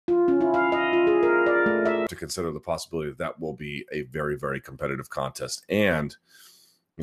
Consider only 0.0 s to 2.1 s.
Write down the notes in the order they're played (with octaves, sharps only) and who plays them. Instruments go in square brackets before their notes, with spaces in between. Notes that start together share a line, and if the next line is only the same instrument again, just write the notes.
[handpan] F4
C#4
E4
F5
D#5
F4
G#4
A#4
D5
A3
E5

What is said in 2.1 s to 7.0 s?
to consider the possibility that that will be a very, very competitive contest. And, you